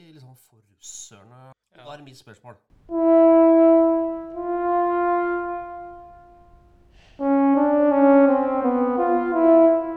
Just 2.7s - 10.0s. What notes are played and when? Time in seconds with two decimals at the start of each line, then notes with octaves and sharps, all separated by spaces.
2.92 E4
4.34 F4
7.20 C#4
7.56 D4
7.91 C#4
8.27 C4
8.63 B3
8.98 F4
9.34 E4